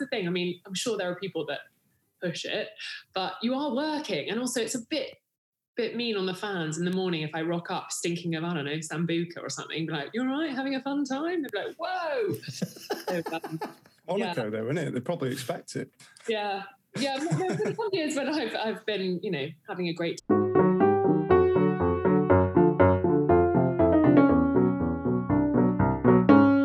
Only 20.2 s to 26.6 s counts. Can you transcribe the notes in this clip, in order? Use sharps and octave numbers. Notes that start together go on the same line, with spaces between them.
G#2 F#4
D#3 F#3 F#4
G#2 G4
D#3 F#3
F2 F#4
D3 F#3
F2
D3 F#3
F#2
D3 F3
F#2
D3 F3
F2 F4
C3 F3
F2 E4
D#4
C3 F3 D4
C#4
E2 C#4
B2 F#3
E2
B2 F#3
C2 D4
B2 F#3
C2
B2 F#3
G#2 C#4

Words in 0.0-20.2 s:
the thing. I mean, I'm sure there are people that push it, but you are working, and also it's a bit bit mean on the fans in the morning if I rock up stinking of I don't know sambuca or something. Be like, "You're all right, having a fun time." They'd be like, "Whoa!" so, um, Monaco, though, isn't it? They probably expect it. yeah yeah some years when I've, I've been you know having a great